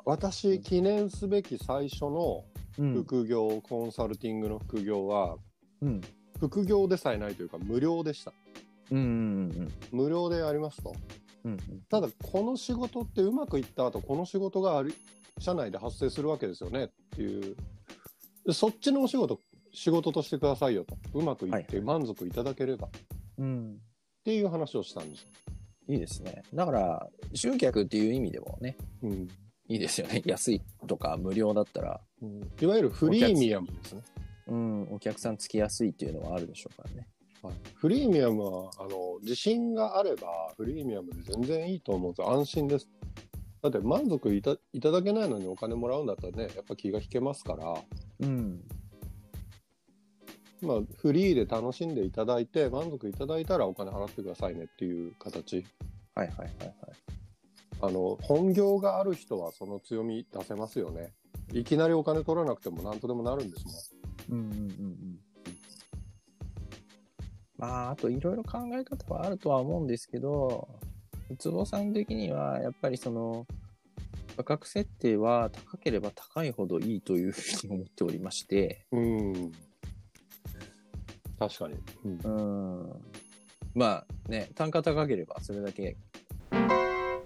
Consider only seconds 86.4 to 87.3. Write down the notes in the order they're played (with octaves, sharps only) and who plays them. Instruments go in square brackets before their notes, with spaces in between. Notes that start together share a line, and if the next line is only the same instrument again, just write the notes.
[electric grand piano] C3 G3 A3 A#3
F#4 C5 E5 B5 C6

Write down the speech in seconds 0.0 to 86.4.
私、記念すべき最初のうん。副業、コンサルティングの副業は、うん。副業でさえないというか、無料でした。うんうんうん無料でやりますと。うん。うんただ、この仕事ってうまくいった後、この仕事があり社内で発生するわけですよねっていう。でそっちのお仕事、仕事としてくださいよと。うまくいって満足いただければ。っうん。ていう話をしたんです。いいですね。だから、集客っていう意味でもね、うん。いいですよね。安いとか無料だったら、うんいわゆるフリーミアムですね。うん、お客さんつきやすいっていうのはあるでしょうからね。はい、フリーミアムは、あの、自信があれば、フリーミアムで全然いいと思うんですよ。安心です。だって満足いたいただけないのにお金もらうんだったらね、やっぱ気が引けますから、うん。まあ、フリーで楽しんでいただいて、満足いただいたらお金払ってくださいねっていう形。はいはいはいはい。あの、本業がある人はその強み出せますよね。いきなりお金取らなくても何とでもなるんですもん。うんうんうんうん。まあ、あといろいろ考え方はあるとは思うんですけど、ウツボさん的には、やっぱりその、価格設定は高ければ高いほどいいというふうに思っておりまして、うん。確かに。うんうん。まあね、単価高ければそれだけ